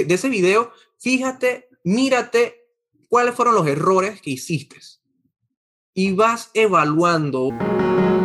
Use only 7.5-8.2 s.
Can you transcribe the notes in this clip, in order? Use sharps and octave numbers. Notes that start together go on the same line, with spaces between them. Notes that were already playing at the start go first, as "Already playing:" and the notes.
Already playing: A#2
F#3 G#3
A#2 F#3
F#3 G#3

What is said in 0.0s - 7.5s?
ese video, fíjate, mírate cuáles fueron los errores que hiciste. Y vas evaluando,